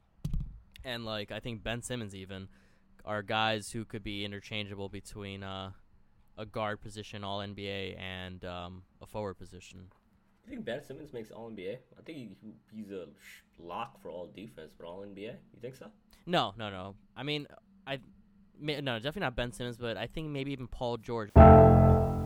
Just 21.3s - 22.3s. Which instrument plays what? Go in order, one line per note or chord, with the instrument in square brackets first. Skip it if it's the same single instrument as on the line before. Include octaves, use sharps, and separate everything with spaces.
[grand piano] F1 A3 E5 F5 G5 E6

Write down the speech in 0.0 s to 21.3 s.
and like I think Ben Simmons even are guys who could be interchangeable between uh, a guard position, All NBA, and um, a forward position. You think Ben Simmons makes All NBA? I think he, he's a lock for all defense, but All NBA. You think so? No, no, no. I mean, I no, definitely not Ben Simmons, but I think maybe even Paul George.